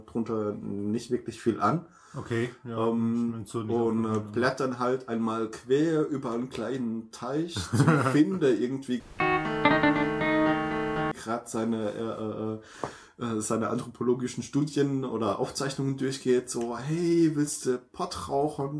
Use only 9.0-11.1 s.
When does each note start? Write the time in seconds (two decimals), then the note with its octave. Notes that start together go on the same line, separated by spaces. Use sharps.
9.20 D#3 F#4
9.45 A3
9.65 D4
9.70 D#3 D#4
9.83 D4
9.95 A3 D4
10.21 A3 D#4
10.46 D#3
10.71 A3
10.96 D#3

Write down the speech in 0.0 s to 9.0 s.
drunter nicht wirklich viel an. Okay, ja. Ähm, so und äh, blättert halt einmal quer über einen kleinen Teich zum Finde irgendwie